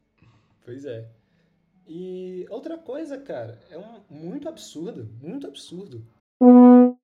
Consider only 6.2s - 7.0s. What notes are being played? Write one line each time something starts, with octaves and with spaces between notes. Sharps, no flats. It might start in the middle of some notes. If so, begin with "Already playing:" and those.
B3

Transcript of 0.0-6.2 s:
Pois é. E outra coisa, cara, é um, muito absurdo, muito absurdo.